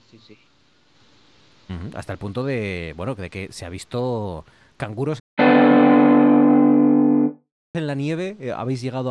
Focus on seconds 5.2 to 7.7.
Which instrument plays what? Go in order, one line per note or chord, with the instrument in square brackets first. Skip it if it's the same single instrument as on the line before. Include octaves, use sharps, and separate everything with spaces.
[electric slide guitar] D3 B3 C4 D4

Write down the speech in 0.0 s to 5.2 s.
sí, sí. Hasta el punto de, bueno, de que se ha visto canguros